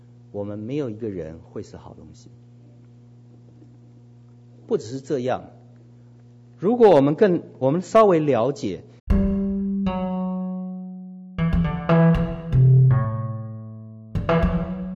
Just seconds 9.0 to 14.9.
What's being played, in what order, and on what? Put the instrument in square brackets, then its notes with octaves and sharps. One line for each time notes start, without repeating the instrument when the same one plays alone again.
[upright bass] G3
F#3
E3
E3
D3
E3
E3
C3
A2
D3
E3
F#3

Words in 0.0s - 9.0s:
我们没有一个人会是好东西。不只是这样，如果我们更我们稍微了解，